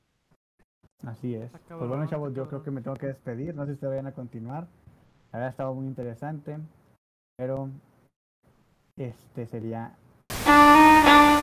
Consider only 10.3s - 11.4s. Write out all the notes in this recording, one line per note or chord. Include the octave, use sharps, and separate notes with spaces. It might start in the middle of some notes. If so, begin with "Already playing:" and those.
D4
D#4
D4